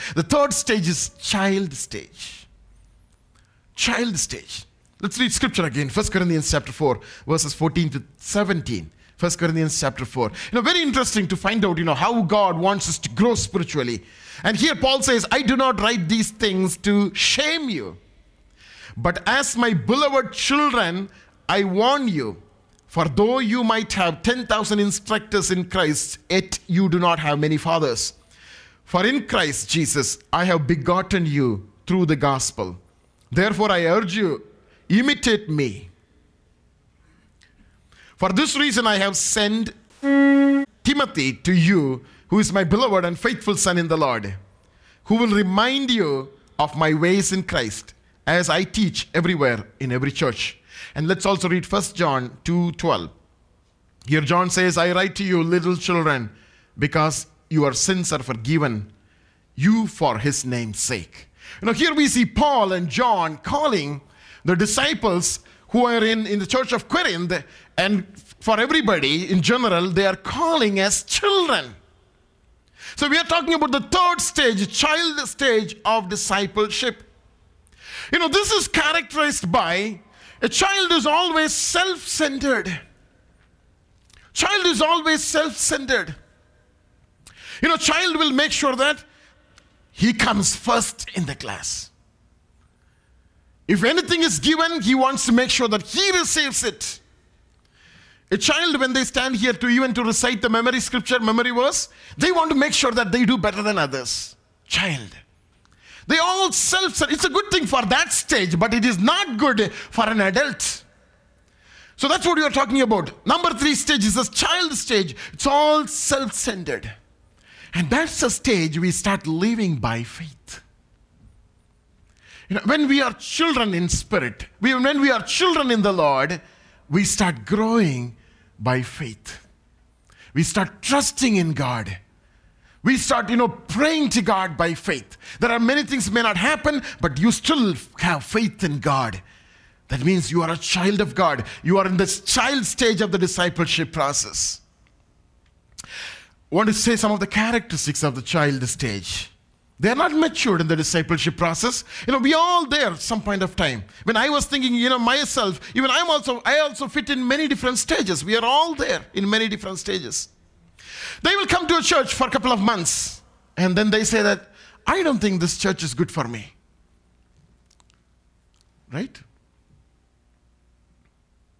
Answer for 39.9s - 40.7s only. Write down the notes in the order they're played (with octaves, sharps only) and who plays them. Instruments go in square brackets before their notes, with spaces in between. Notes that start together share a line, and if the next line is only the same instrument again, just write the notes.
[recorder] C#4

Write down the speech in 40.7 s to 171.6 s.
Timothy to you, who is my beloved and faithful son in the Lord, who will remind you of my ways in Christ, as I teach everywhere in every church. And let's also read 1 John 2:12. Here John says, I write to you, little children, because your sins are forgiven you for his name's sake. You know, here we see Paul and John calling the disciples who are in, in the church of Corinth, and for everybody in general, they are calling as children. So we are talking about the third stage, child stage of discipleship. You know, this is characterized by a child is always self centered. Child is always self centered. You know, child will make sure that he comes first in the class. If anything is given, he wants to make sure that he receives it. A child, when they stand here to even to recite the memory scripture, memory verse, they want to make sure that they do better than others. Child. They all self It's a good thing for that stage, but it is not good for an adult. So that's what we are talking about. Number three stage is the child stage. It's all self centered. And that's the stage we start living by faith. You know, when we are children in spirit, we, when we are children in the Lord, we start growing by faith. We start trusting in God. We start, you know, praying to God by faith. There are many things may not happen, but you still have faith in God. That means you are a child of God. You are in this child stage of the discipleship process. I want to say some of the characteristics of the child stage. They are not matured in the discipleship process. You know, we all there some point of time. When I was thinking, you know, myself, even I'm also, I also fit in many different stages. We are all there in many different stages. They will come to a church for a couple of months and then they say that, I don't think this church is good for me. Right?